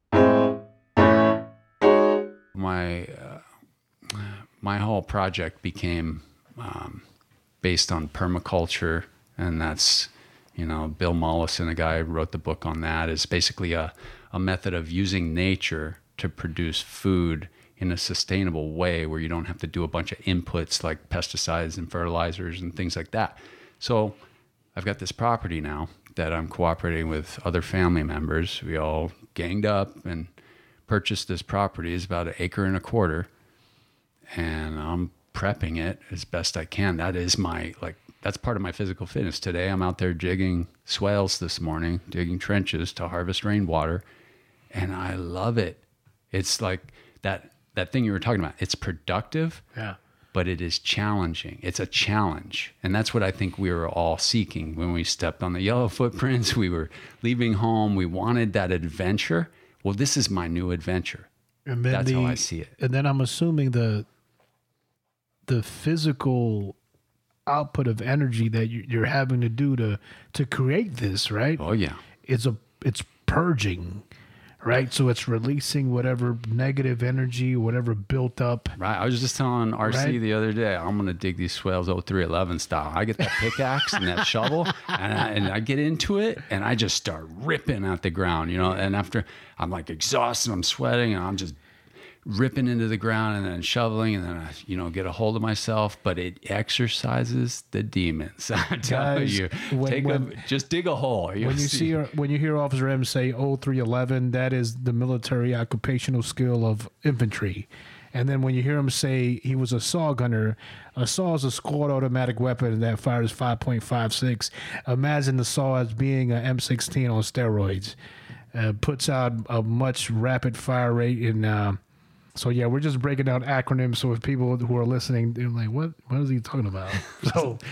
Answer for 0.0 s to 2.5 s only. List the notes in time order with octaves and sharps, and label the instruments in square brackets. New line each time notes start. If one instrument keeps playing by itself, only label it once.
[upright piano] A2 G#3 C4
A2 E3 A3 C#4 E4
G#3 D#4 F#4 C#5